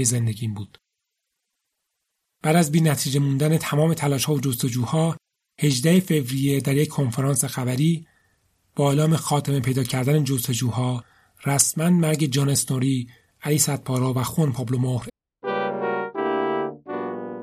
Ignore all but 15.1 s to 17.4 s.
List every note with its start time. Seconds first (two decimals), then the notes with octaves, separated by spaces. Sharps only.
15.43 C#2 C#3 G3 A#3 G4 B4
15.79 F#4 A#4
16.15 D2 D3 A#3 E4 G4
16.87 A#1 A#2 G3 B3 D4 F#4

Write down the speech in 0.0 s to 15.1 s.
زندگیم بود. بعد از بی نتیجه موندن تمام تلاش ها و جستجوها 18 فوریه در یک کنفرانس خبری با اعلام خاتمه پیدا کردن جستجوها رسما مرگ جان اسنوری، علی صدپارا و خون پابلو مهر